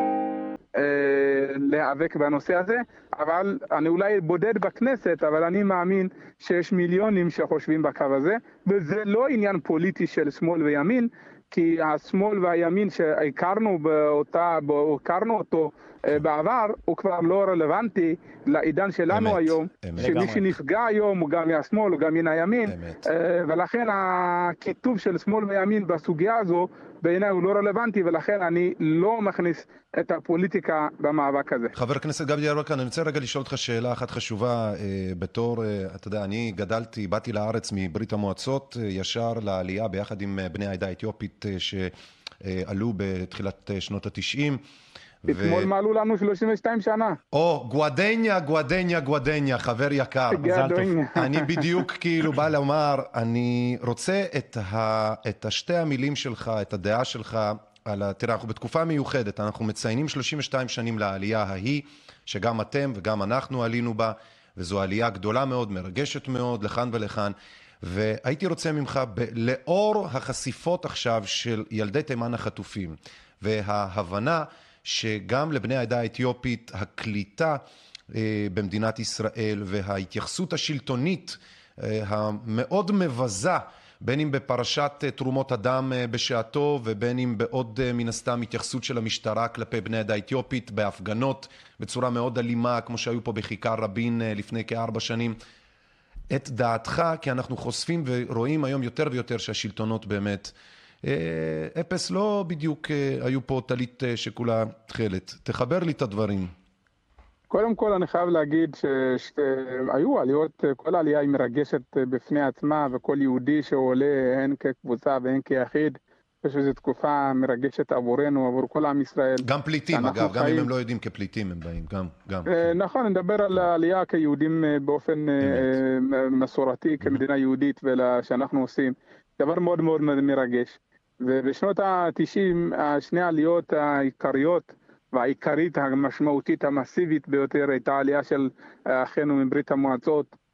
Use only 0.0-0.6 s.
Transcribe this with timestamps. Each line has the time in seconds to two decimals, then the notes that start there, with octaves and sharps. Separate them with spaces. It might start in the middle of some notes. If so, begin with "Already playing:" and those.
Already playing: G#3 C4 D#4 A#4 G5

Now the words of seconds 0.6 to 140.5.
אה, להיאבק בנושא הזה, אבל אני אולי בודד בכנסת, אבל אני מאמין שיש מיליונים שחושבים בקו הזה, וזה לא עניין פוליטי של שמאל וימין, כי השמאל והימין שהכרנו באותה, הכרנו אותו אה, בעבר, הוא כבר לא רלוונטי לעידן שלנו אמת, היום, אמת. שמי לגמרי. שנפגע היום הוא גם מהשמאל, הוא גם מן הימין, אמת. אה, ולכן הכיתוב של שמאל וימין בסוגיה הזו בעיניי הוא לא רלוונטי, ולכן אני לא מכניס את הפוליטיקה במאבק הזה. חבר הכנסת גבי ירקן, אני רוצה רגע לשאול אותך שאלה אחת חשובה. אה, בתור, אה, אתה יודע, אני גדלתי, באתי לארץ מברית המועצות, אה, ישר לעלייה ביחד עם בני העדה האתיופית שעלו בתחילת שנות התשעים. אתמול מלאו לנו 32 שנה. או, גואדניה, גואדניה, גואדניה, חבר יקר. מזל טוב. אני בדיוק כאילו בא לומר, אני רוצה את, ה, את השתי המילים שלך, את הדעה שלך, על ה... תראה, אנחנו בתקופה מיוחדת, אנחנו מציינים 32 שנים לעלייה ההיא, שגם אתם וגם אנחנו עלינו בה, וזו עלייה גדולה מאוד, מרגשת מאוד, לכאן ולכאן. והייתי רוצה ממך, ב- לאור החשיפות עכשיו של ילדי תימן החטופים, וההבנה שגם לבני העדה האתיופית הקליטה אה, במדינת ישראל וההתייחסות השלטונית אה, המאוד מבזה, בין אם בפרשת אה, תרומות הדם בשעתו ובין אם בעוד מן הסתם התייחסות של המשטרה כלפי בני העדה האתיופית בהפגנות בצורה מאוד אלימה, כמו שהיו פה בכיכר רבין לפני כארבע שנים. את דעתך, כי אנחנו חושפים ורואים היום יותר ויותר שהשלטונות באמת, אפס לא בדיוק אה, היו פה טלית אה, שכולה תכלת. תחבר לי את הדברים. קודם כל אני חייב להגיד שהיו עליות, כל עלייה היא מרגשת בפני עצמה, וכל יהודי שעולה, הן כקבוצה והן כיחיד, אני חושב שזו תקופה מרגשת עבורנו, עבור כל עם ישראל. גם פליטים, אגב, גם אם חיים- הם לא יודעים כפליטים הם באים, גם, גם. אה, נכון, אני מדבר על העלייה כיהודים אה, באופן אה, אה, מסורתי, כמדינה יהודית, ושאנחנו עושים. דבר מאוד מאוד מרגש. ובשנות ה-90, שני העליות העיקריות והעיקרית המשמעותית המסיבית ביותר הייתה עלייה של אחינו מברית המועצות,